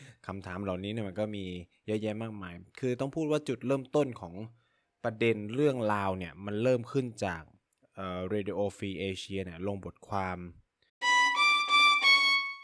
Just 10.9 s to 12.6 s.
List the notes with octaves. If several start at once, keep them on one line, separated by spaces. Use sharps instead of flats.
B5
D6
D6
C#6